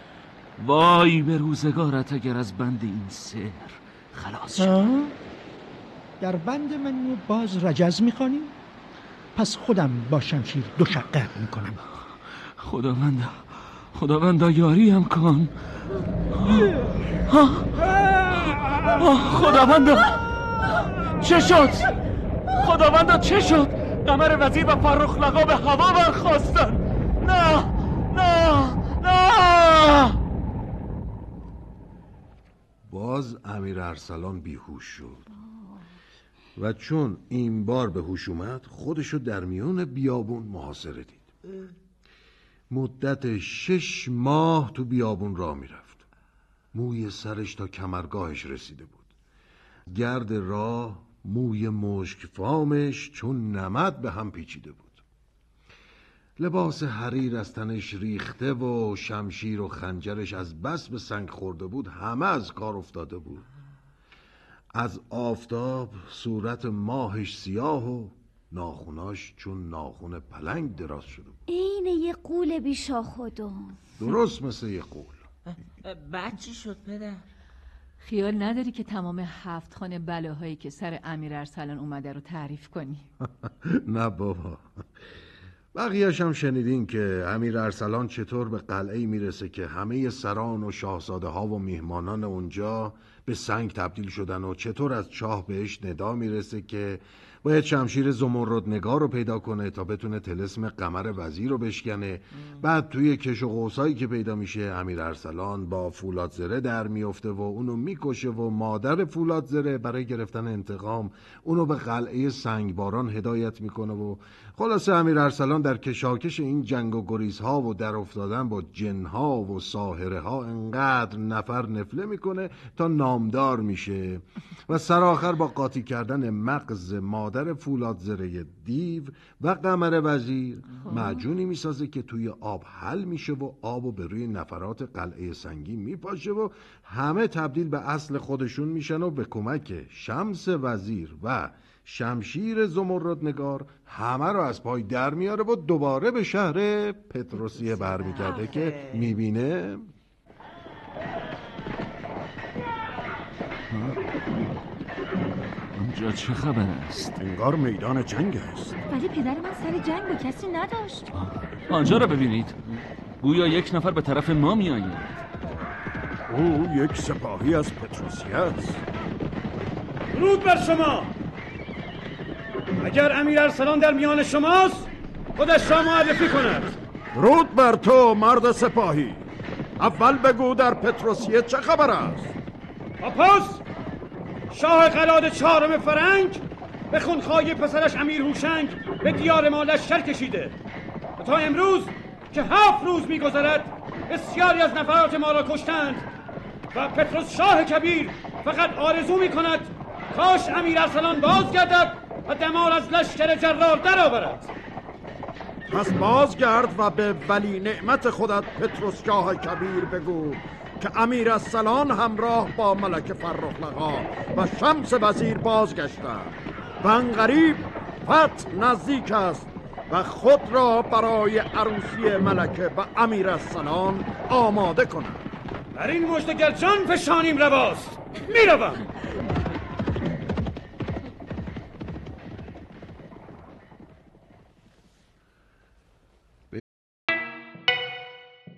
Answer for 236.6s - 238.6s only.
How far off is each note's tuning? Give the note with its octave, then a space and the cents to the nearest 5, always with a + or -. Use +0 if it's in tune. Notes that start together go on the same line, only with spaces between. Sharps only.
A#3 +0 E4 +0
B4 +0 F#5 -10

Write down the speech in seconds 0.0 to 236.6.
وای به روزگارت اگر از بند این سر خلاص شد. آه؟ در بند من باز رجز می‌خوانی؟ پس خودم با شمشیر دو شقه می‌کنم. خداوندا خداوندا یاریم کن. خداوندا چه شد؟ خداوندا چه شد؟ قمر وزیر و فرخ لقا به هوا برخواستن. نه نه نه. باز امیر ارسلان بیهوش شد. و چون این بار به هوش اومد خودشو در میون بیابون محاصره دید. مدت شش ماه تو بیابون راه می‌رفت. موی سرش تا کمرگاهش رسیده بود. گرد راه موی مشک فامش چون نمد به هم پیچیده بود. لباس حریر از تنش ریخته و شمشیر و خنجرش از بس به سنگ خورده بود همه از کار افتاده بود. از آفتاب صورت ماهش سیاه و ناخوناش چون ناخون پلنگ دراز شده بود. عین یه قول بیشا خودم درست مثل یه قول. بعد چی شد پدر؟ خیال نداری که تمام هفت خانه بلاهایی که سر امیر ارسلان اومده رو تعریف کنی؟ نه بابا. بقیهش هم شنیدین که امیر ارسلان چطور به قلعه می‌رسه که همه سران و شاهزاده ها و میهمانان اونجا به سنگ تبدیل شدن و چطور از چاه بهش ندا می‌رسه که باید شمشیر زمردنگار رو پیدا کنه تا بتونه تلسم قمر وزیر رو بشکنه. بعد توی کش و قوسایی که پیدا میشه امیر ارسلان با فولاد زره در میفته و اونو می‌کشه و مادر فولاد زره برای گرفتن انتقام اونو به قلعه سنگباران هدایت می‌کنه و خلاصه امیر ارسلان در کشاکش این جنگ و گریزها و در افتادن با جنها و ساهره ها انقدر نفر نفله می‌کنه تا نامدار میشه. و سرآخر با قاطی کردن مغز مادر فولاد زره دیو و قمر وزیر. معجونی می‌سازه که توی آب حل میشه و آب و به روی نفرات قلعه سنگی میپاشه و همه تبدیل به اصل خودشون میشن و به کمک شمس وزیر و شمشیر زمردنگار همه رو از پای در میاره و دوباره به شهر پتروسیه برمیگرده که می‌بینه. اونجا چه خبر است؟ انگار میدان جنگ است. ولی پدر من سر جنگ با کسی نداشت. آنجا را ببینید. گویا یک نفر به طرف ما می آید او یک سپاهی از پتروسیه است. درود بر شما. اگر امیر ارسلان در میان شماست خودش را معرفی کند. رود بر تو مرد سپاهی. اول بگو در پتروسیه چه خبر است. آپاس شاه قلاد چهارم فرنگ به خونخواهی پسرش امیر هوشنگ به دیار ما لشکر کشیده. و تا امروز که هفت روز میگذرد بسیاری از نفرات ما را کشتند. و پتروس شاه کبیر فقط آرزو می کند کاش امیر ارسلان بازگردد و دمار از لشکر جرار درآورد. پس بازگرد و به ولی نعمت خودت پتروس شاه کبیر بگو. که امیر همراه با ملک فرخلقا و شمس وزیر بازگشتند و انقریب فتح نزدیک است و خود را برای عروسی ملکه و امیر آماده کنم در این مشتگر جان فشانیم رواست. می‌روم. به